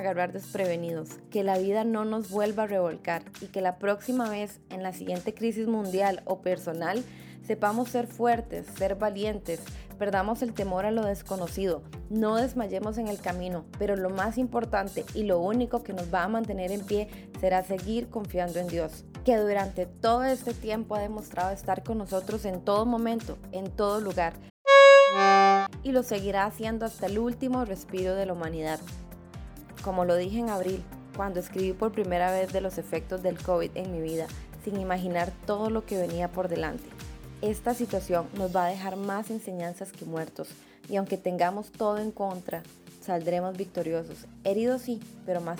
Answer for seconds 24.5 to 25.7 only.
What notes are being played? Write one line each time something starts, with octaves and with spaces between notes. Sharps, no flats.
C#5
G3